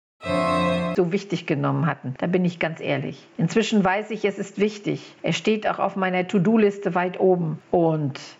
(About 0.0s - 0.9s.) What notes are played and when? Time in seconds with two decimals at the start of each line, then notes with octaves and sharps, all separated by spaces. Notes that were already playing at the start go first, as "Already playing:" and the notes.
0.23 F2 D3 C5 C#5 E5 D#6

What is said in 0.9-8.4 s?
so wichtig genommen hatten. Da bin ich ganz ehrlich. Inzwischen weiß ich, es ist wichtig. Es steht auch auf meiner To-Do-Liste weit oben. Und